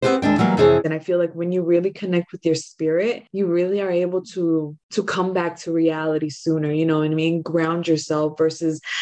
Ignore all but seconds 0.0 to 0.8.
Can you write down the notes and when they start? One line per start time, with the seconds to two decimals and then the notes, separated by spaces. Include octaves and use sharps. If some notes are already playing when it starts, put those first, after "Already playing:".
0.02 B3 C4 D4 G4 B4 C5
0.22 D#2 G#3 D4 G5
0.38 E3 F#3 G3 A#3
0.57 F2 C3 E3 G#4 C5 C#5